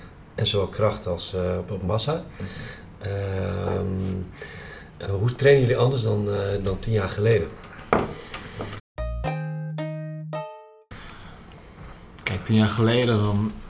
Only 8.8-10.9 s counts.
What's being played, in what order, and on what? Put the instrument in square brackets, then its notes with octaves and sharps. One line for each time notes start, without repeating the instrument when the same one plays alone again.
[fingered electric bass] A#1 [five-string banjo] D#5
[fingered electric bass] D#3 [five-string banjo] C4 G#4 G5
[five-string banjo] D#4
A4 D#5